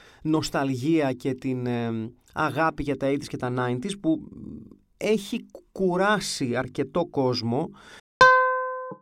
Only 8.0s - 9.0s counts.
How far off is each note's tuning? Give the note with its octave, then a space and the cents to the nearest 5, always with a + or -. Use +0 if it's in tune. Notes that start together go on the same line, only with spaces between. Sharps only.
C5 -35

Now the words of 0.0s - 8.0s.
νοσταλγία και την ε, αγάπη για τα 80s και τα 90s που έχει κουράσει αρκετό κόσμο.